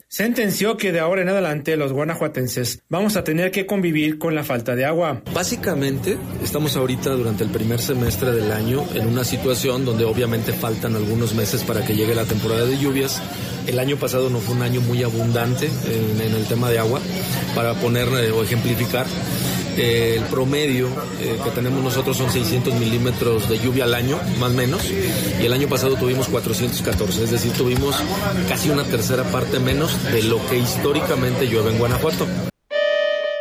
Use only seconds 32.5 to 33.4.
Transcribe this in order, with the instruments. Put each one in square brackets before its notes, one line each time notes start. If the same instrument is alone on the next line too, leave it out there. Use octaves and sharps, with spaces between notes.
[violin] D5 D#5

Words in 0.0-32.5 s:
Sentenció que de ahora en adelante los guanajuatenses vamos a tener que convivir con la falta de agua. Básicamente, estamos ahorita durante el primer semestre del año en una situación donde obviamente faltan algunos meses para que llegue la temporada de lluvias. El año pasado no fue un año muy abundante en, en el tema de agua, para poner o ejemplificar. El promedio eh, que tenemos nosotros son 600 milímetros de lluvia al año, más o menos, y el año pasado tuvimos 414, es decir, tuvimos casi una tercera parte menos de lo que históricamente llueve en Guanajuato.